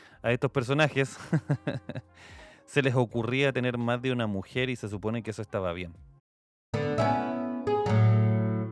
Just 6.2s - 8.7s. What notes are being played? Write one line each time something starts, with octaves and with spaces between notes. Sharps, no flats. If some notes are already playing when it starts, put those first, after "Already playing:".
D3 B3
B3 C#4 E4
G#4
A2 F#3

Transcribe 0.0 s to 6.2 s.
a estos personajes se les ocurría tener más de una mujer y se supone que eso estaba bien.